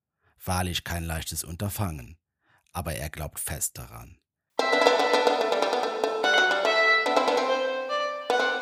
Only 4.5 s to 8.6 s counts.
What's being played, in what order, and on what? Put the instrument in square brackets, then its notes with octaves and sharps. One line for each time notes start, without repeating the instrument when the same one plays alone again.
[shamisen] C4 [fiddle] E5
[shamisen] B3 D4
E4
B3 D4
B3 D4
B3 D4
B3 D4
A3
G3
G3
B3
A3
A3
[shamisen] G3 [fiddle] F#5
[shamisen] F#3
G3
[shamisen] A3 [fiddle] E5
[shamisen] B3 D4
C4 E4
B3 D4
C4
[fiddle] C5
D5
[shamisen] B3 [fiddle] F#5
[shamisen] C4